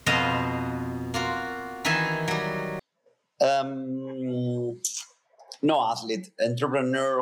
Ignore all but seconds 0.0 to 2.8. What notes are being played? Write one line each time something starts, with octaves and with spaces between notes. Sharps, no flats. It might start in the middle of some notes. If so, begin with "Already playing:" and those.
F2 B2 B3 C5 D#5 F5
A#3 F4 F#4
D#3 E3 D#4 E5 G#5
F#3 G3